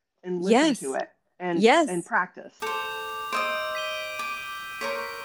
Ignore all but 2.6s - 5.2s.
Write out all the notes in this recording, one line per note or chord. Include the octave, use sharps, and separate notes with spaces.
A4 C5 D6 G6 F7
C5 D#5 D#6 E6 G6 D7
B6 D#7 G7
D6
A#4 C5 C#5 B6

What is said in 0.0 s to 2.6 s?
and listen yes. to it and yes. and practice.